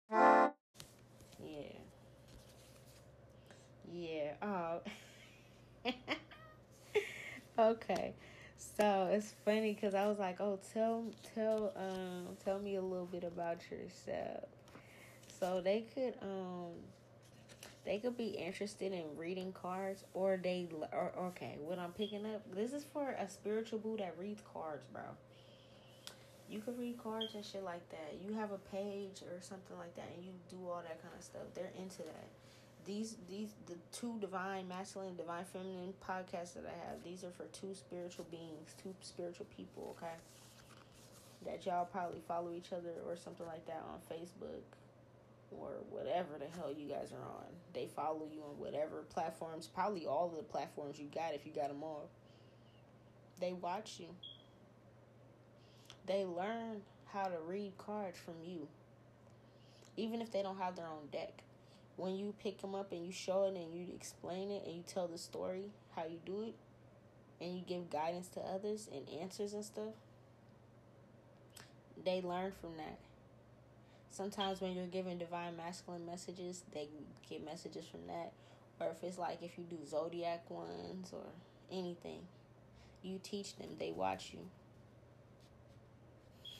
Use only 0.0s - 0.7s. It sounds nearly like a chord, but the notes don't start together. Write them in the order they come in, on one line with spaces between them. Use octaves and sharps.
A3 F4 C4 D4